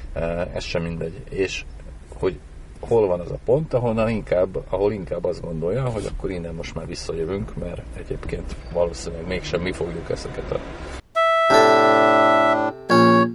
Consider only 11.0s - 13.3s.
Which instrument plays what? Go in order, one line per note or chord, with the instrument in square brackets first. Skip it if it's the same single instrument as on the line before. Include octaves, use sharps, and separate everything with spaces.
[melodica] E5
[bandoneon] A2 D4 [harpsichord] C3 A4
[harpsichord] A#1 C#4 [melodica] C#5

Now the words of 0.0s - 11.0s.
Ez sem mindegy. És hogy hol van az a pont, ahonnan inkább, ahol inkább azt gondolja, hogy akkor innen most már visszajövünk, mert egyébként valószínűleg mégsem mi fogjuk ezeket a,